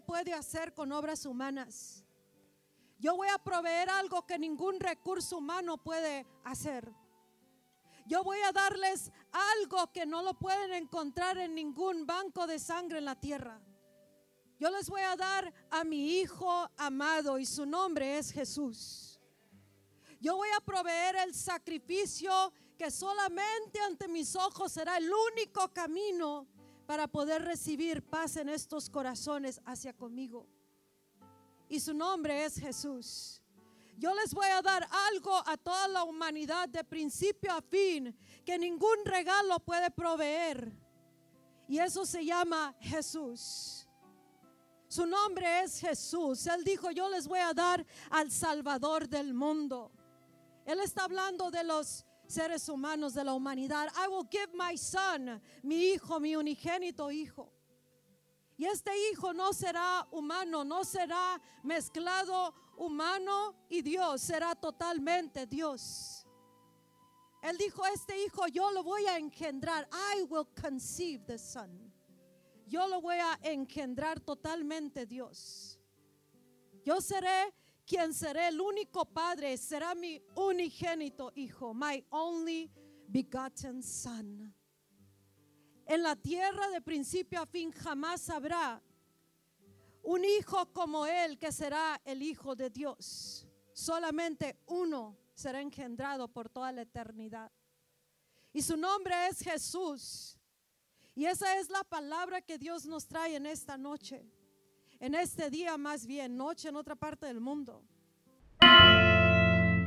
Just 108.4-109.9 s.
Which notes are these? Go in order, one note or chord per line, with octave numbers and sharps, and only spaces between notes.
B3 F4 E5 F#7
F2 A2